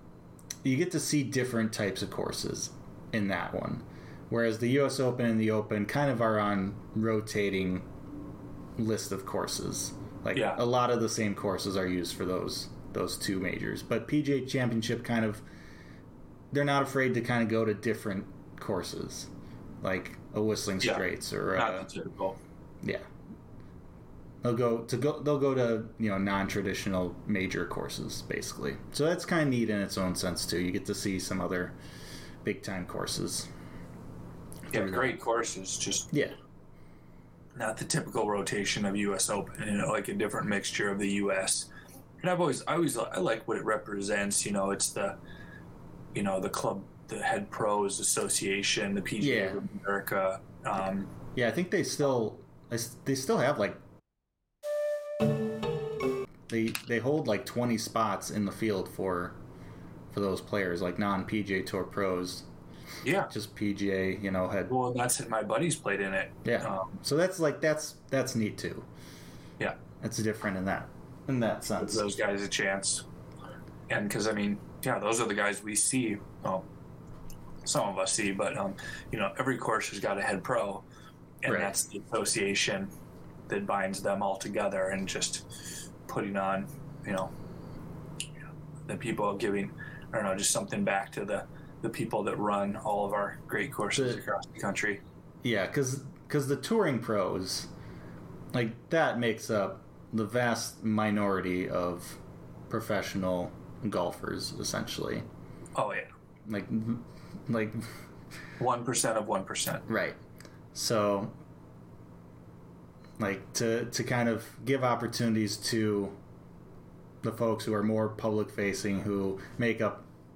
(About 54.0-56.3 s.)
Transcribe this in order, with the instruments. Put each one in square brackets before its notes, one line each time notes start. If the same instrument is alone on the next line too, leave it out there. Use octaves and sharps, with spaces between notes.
[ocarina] D5
[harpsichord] A2 D3 [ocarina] A4
[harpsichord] D#3 G#4 A5
[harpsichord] C3 C#6 [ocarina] G4